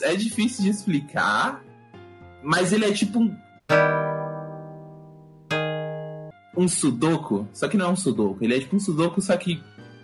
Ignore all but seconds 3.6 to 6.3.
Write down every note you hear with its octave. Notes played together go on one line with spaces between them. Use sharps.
D#3 G3 B3 E4 G4
D#3 G#4